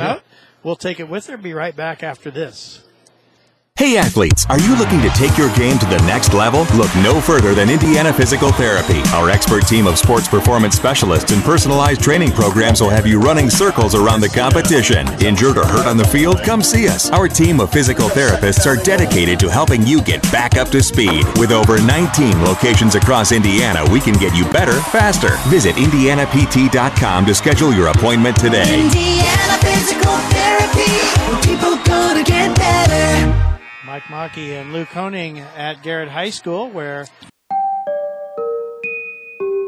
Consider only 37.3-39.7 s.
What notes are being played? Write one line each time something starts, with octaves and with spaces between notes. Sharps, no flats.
G5
D5
A#4
D#7
G4